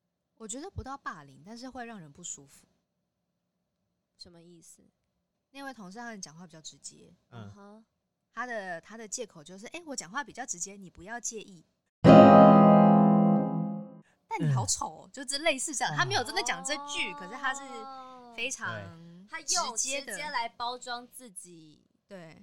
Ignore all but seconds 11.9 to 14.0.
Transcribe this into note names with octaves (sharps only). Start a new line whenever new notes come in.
E3 G#3 C4 C#4 F4 D#5